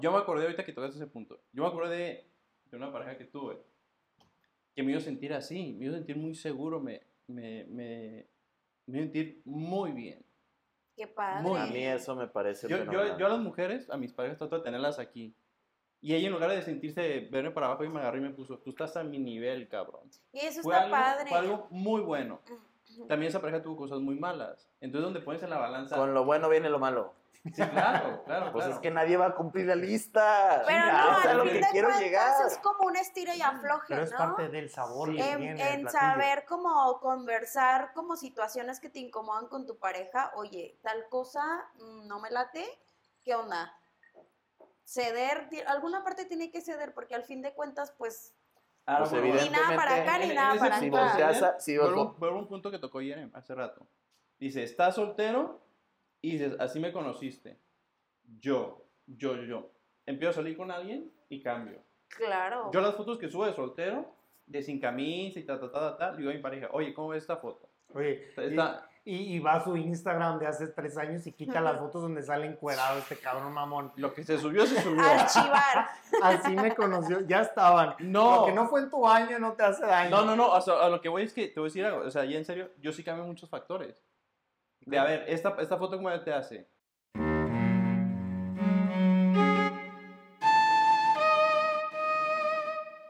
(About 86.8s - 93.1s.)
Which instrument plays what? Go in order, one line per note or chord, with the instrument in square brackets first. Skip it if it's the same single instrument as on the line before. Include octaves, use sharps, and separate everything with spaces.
[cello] D#2
A#2 F#3
F#2
F#3 G#3
F#3
C#4 G#4
[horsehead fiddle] A5
D#5
D#5